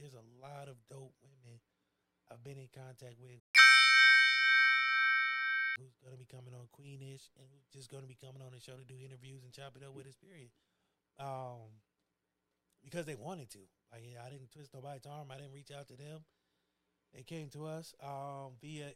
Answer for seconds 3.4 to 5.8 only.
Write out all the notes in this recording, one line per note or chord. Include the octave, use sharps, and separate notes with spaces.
E6 G6 A#6 C#7 D7